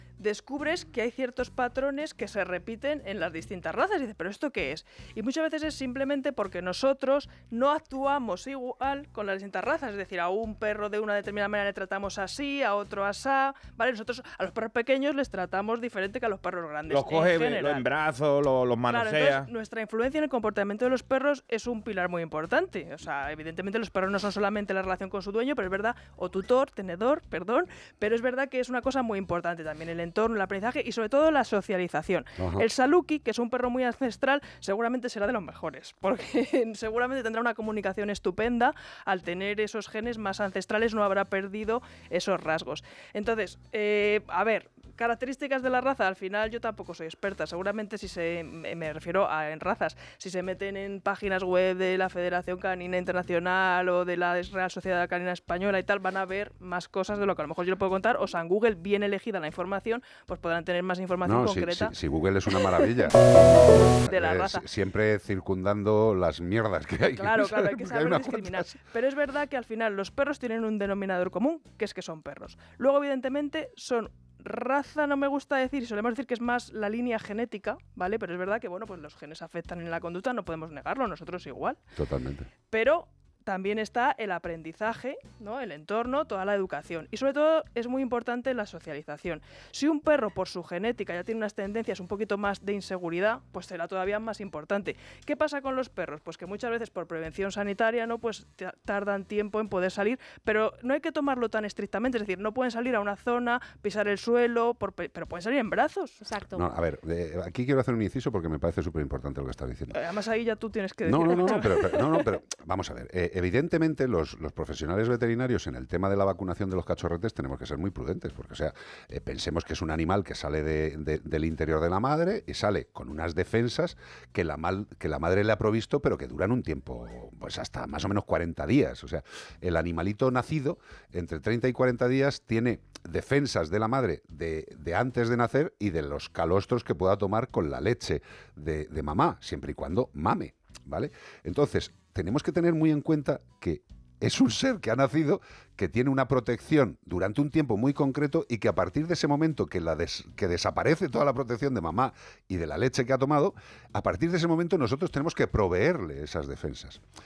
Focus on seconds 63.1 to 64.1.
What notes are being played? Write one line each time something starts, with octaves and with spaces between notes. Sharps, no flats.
B2 C#5 E5
E2 C#5 E5
E2 B4 D#5
A4 C#5
B2
F#4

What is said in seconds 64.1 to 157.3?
de la eh, raza. si- siempre circundando las mierdas que hay. Claro, claro, hay que saber unas discriminar. Pero es verdad que al final los perros tienen un denominador común, que es que son perros. Luego, evidentemente, son raza, no me gusta decir, solemos decir que es más la línea genética, ¿vale? Pero es verdad que, bueno, pues los genes afectan en la conducta, no podemos negarlo, nosotros igual. Totalmente. Pero también está el aprendizaje, ¿no? el entorno, toda la educación. Y sobre todo es muy importante la socialización. Si un perro por su genética ya tiene unas tendencias un poquito más de inseguridad, pues será todavía más importante. ¿Qué pasa con los perros? Pues que muchas veces por prevención sanitaria no pues ta- tardan tiempo en poder salir, pero no hay que tomarlo tan estrictamente, es decir, no pueden salir a una zona, pisar el suelo, por pe- pero pueden salir en brazos. Exacto. No, a ver, eh, aquí quiero hacer un inciso porque me parece súper importante lo que estás diciendo. Además ahí ya tú tienes que decir No, no, no, mucho. no, pero, pero- no, no, pero vamos a ver. Eh, evidentemente, los, los profesionales veterinarios en el tema de la vacunación de los cachorretes tenemos que ser muy prudentes, porque, o sea, eh, pensemos que es un animal que sale de- de- del interior de la madre y sale con unas defensas que la, mal- que la madre le ha provisto, pero que duran un tiempo, pues hasta más o menos 40 días. O sea, el animalito nacido, entre 30 y 40 días, tiene defensas de la madre de, de antes de nacer y de los calostros que pueda tomar con la leche de, de mamá, siempre y cuando mame. ¿Vale? Entonces, tenemos que tener muy en cuenta que es un ser que ha nacido, que tiene una protección durante un tiempo muy concreto y que a partir de ese momento que, la que desaparece toda la protección de mamá y de la leche que ha tomado, a partir de ese momento nosotros tenemos que proveerle esas defensas.